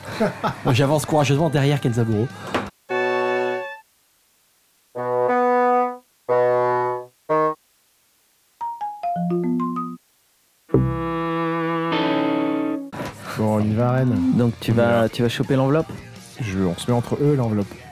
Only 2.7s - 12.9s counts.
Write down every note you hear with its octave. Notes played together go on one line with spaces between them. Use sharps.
B2 F#4 C#5 A5
B2
B3
B2
D#3
A#5
G#5
F5
F3
F4
B3
C6
D#6
C2 E3
C#4 D#4 A4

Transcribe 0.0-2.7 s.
J'avance courageusement derrière Kensaburo.